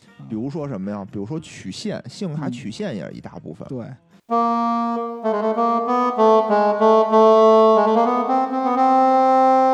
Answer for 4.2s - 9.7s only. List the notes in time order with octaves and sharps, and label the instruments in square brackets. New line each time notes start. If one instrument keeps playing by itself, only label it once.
[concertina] A#3
A3
G#3
A3
A#3
B3
A3
G#3
A3
A3
G#3
A3
A#3
B3
C4
C4
B3
C4